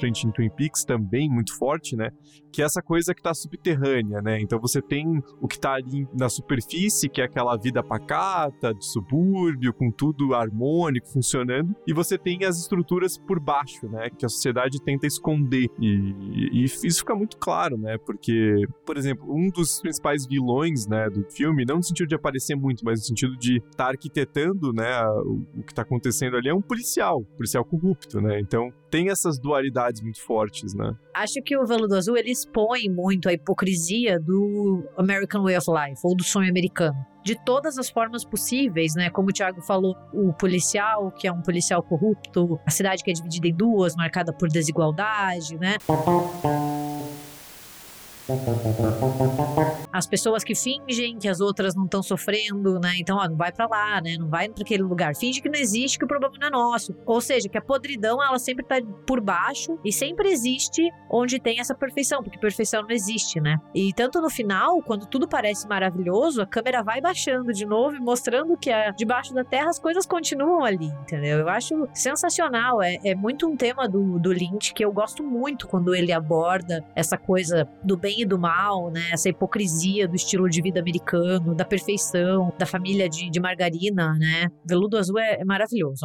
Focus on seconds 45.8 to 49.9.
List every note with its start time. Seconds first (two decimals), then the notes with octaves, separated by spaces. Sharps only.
45.89 D#3
46.07 F3
46.44 D3
48.29 C3
48.47 A#2
48.65 A2
48.79 A#2
48.84 A2
49.02 C3
49.20 C3
49.39 D3
49.57 D#3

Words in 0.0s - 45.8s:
frente em Twin Peaks também, muito forte, né? Que é essa coisa que tá subterrânea, né? Então você tem o que tá ali na superfície, que é aquela vida pacata, de subúrbio, com tudo harmônico, funcionando, e você tem as estruturas por baixo, né? Que a sociedade tenta esconder. E, e isso fica muito claro, né? Porque, por exemplo, um dos principais vilões, né, do filme, não no sentido de aparecer muito, mas no sentido de estar arquitetando, né, o, o que tá acontecendo ali, é um policial, policial corrupto, né? Então, tem essas dualidades muito fortes, né? Acho que o Veludo Azul ele expõe muito a hipocrisia do American Way of Life, ou do sonho americano. De todas as formas possíveis, né? Como o Thiago falou, o policial, que é um policial corrupto, a cidade que é dividida em duas, marcada por desigualdade, né?